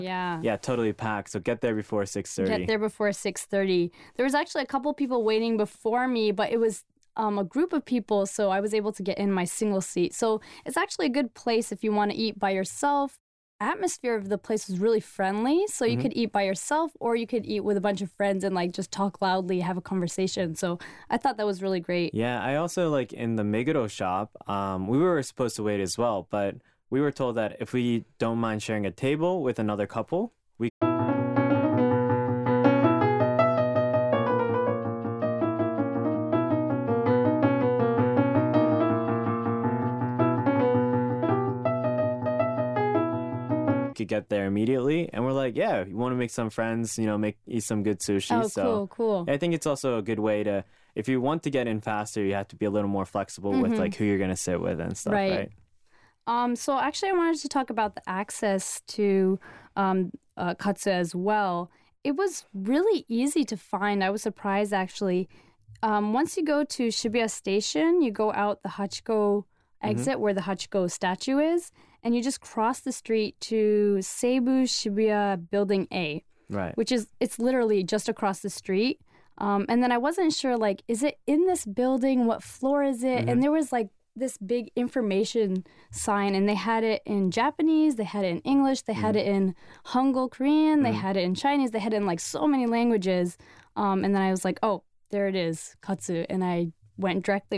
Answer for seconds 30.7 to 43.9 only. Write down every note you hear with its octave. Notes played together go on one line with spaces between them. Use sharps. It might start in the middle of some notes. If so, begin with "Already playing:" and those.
B2 E4
B2
C#4
B2
B2 C#4
B2 C#4
D#4
B2
B3
B2
B2
B2
B2 B3
B2 C#4
B2 E4
B2 G#4
B2 D#5
B2 E5
B2 D#5
B2 D#5
B2 D#5
A#2 C#5
A#2 B4
A#4
A#2 B4
A#2 C#5
A#2
A#2
A#2 D#5
A#2 E4
A#2 E4
A#2 C#4
A#2
D#4
A#2
B2 E4
B2 D#4
B2 C#4
B2 A#3
B2 B3
B2 D#4
B2 C#4
B2 B3
B2 A#3
B2 B3
B2 C#4
B2 D#4
A#2 D#4
A#2
E4
A#2
A#2
A#2
A#2
B2
B2
B2
B2 E4
B2
C#4
B2 B3
B2
B2
B2
E4
B2 G4
B2
B2 E5
B2 D#5
B2 D#5
B2 D#5
B2 E5
B2 D#5
B2 G#4
B2 E4
B2
B2
B2 D#4
B2 C#4